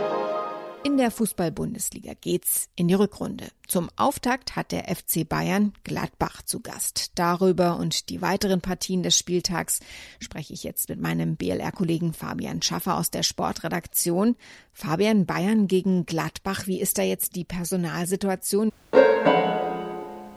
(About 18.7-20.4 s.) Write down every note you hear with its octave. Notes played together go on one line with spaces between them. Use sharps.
A3 A#4 C5 C#5
F3 G#3 F#5 B5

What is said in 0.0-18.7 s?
In der Fußball-Bundesliga geht's in die Rückrunde. Zum Auftakt hat der FC Bayern Gladbach zu Gast. Darüber und die weiteren Partien des Spieltags spreche ich jetzt mit meinem BLR-Kollegen Fabian Schaffer aus der Sportredaktion. Fabian, Bayern gegen Gladbach, wie ist da jetzt die Personalsituation?